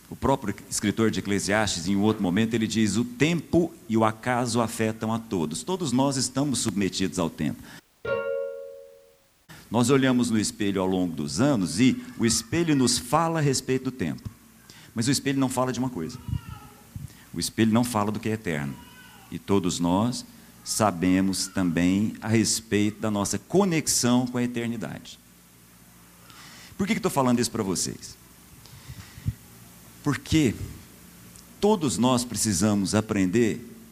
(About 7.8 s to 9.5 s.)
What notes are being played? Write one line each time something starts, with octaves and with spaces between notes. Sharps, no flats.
A#4 C#5